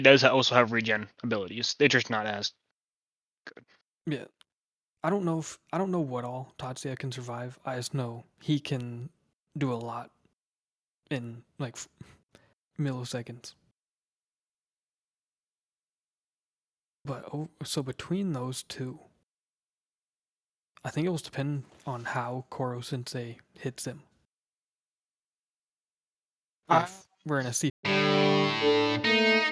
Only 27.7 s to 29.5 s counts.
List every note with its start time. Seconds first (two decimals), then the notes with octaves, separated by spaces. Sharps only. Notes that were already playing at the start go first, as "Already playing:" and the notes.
27.85 A2 D3 G3
28.62 D4 A4
29.05 A3 A#3 D#4